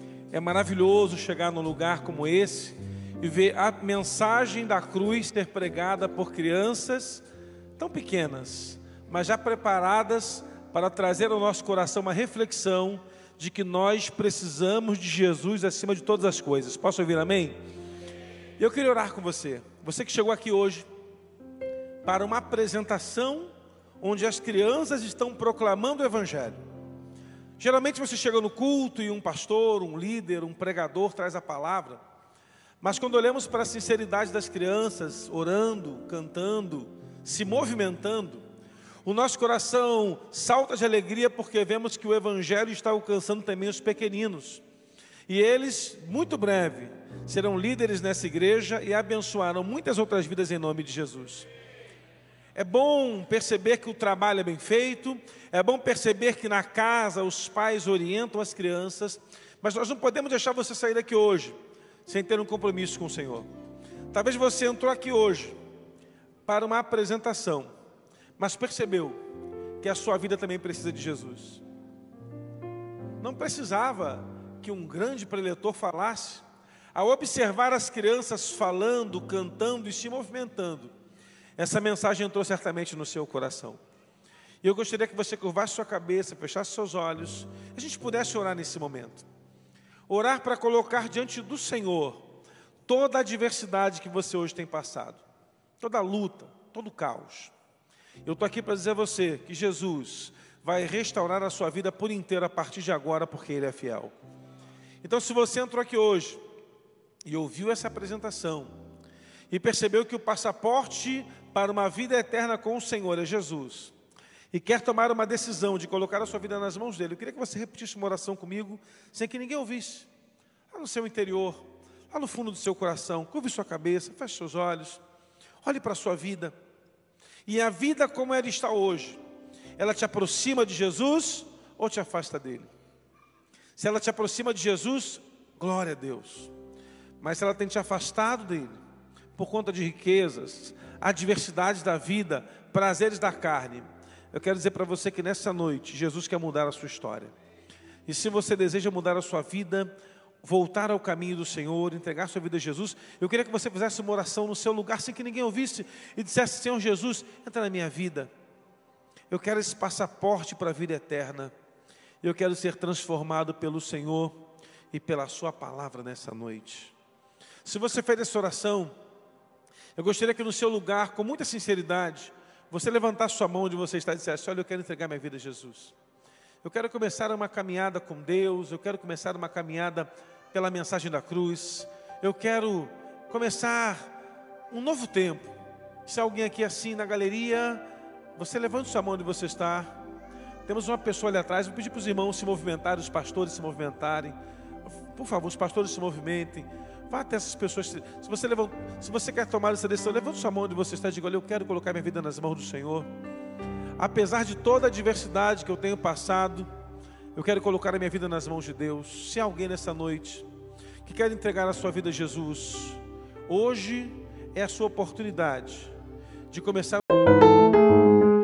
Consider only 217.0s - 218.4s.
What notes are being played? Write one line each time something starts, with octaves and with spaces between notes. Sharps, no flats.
E3 C5
G#2 B4
E3 A4
A3
A3 G#4
G#2
G#3
G#3